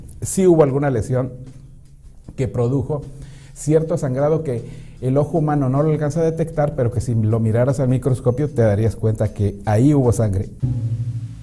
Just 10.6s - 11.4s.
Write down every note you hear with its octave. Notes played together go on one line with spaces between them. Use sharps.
A1 B2 B3 C#4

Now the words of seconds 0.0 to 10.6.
sí hubo alguna lesión que produjo cierto sangrado que el ojo humano no lo alcanza a detectar, pero que si lo miraras al microscopio te darías cuenta que ahí hubo sangre.